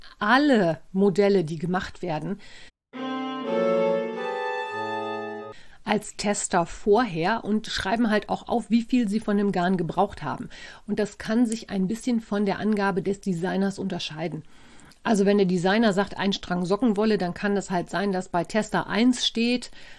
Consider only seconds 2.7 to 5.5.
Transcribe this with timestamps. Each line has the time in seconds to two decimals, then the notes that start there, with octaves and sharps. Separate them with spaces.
2.95 D3 C4
3.45 F3 F#3 A#3 A4 C#5
4.16 G4 G#4 B4 A5
4.70 A2 G#4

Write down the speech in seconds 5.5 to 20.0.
als Tester vorher und schreiben halt auch auf, wie viel sie von dem Garn gebraucht haben. Und das kann sich ein bisschen von der Angabe des Designers unterscheiden. Also wenn der Designer sagt, ein Strang Sockenwolle, dann kann das halt sein, dass bei Tester 1 steht,